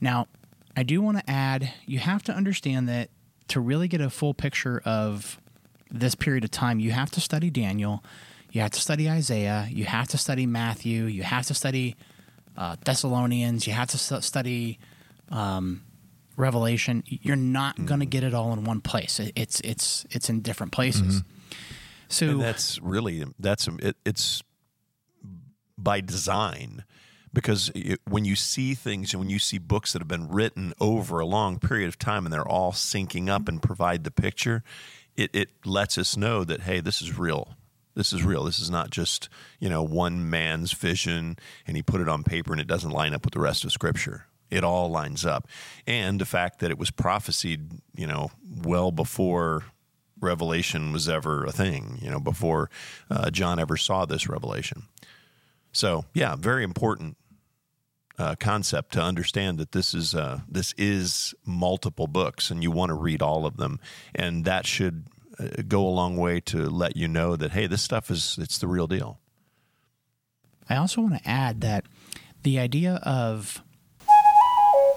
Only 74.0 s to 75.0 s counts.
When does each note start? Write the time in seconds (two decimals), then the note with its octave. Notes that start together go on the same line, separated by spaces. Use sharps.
74.09 G#5
74.24 G#5
74.35 G#5
74.41 B5
74.57 G#5
74.74 C#5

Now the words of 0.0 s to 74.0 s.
Now, I do want to add you have to understand that to really get a full picture of this period of time, you have to study Daniel, you have to study Isaiah, you have to study Matthew, you have to study uh, Thessalonians, you have to stu- study um, Revelation. You're not going to get it all in one place. It- It's it's it's in different places. So and that's really that's it, it's by design because it, when you see things and when you see books that have been written over a long period of time and they're all syncing up and provide the picture it, it lets us know that hey this is real. This is real. This is not just you know one man's vision and he put it on paper and it doesn't line up with the rest of scripture. It all lines up. And the fact that it was prophesied you know well before revelation was ever a thing, you know, before uh, John ever saw this revelation. So, yeah, very important uh, concept to understand that this is uh, this is multiple books, and you want to read all of them, and that should uh, go a long way to let you know that hey, this stuff is it's the real deal. I also want to add that the idea of